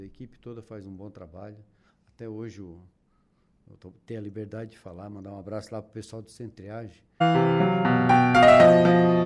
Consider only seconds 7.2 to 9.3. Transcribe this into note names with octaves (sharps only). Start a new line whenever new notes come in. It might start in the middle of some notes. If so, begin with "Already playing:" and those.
Already playing: E3 F5
C3
F#3
B2
B2 G5
B2 F5
D#5
E5
F3 D#5
F3